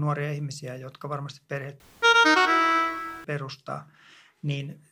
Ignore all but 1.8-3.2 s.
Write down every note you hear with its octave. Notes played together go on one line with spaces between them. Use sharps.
A#4
A#4
D#4
F#4
E4